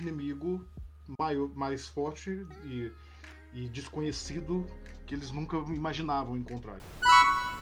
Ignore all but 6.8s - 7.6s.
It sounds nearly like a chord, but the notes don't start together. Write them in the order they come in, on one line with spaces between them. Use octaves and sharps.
F#6 B5 E6 C#6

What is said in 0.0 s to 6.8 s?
inimigo maior, mais forte e, e desconhecido que eles nunca imaginavam encontrar.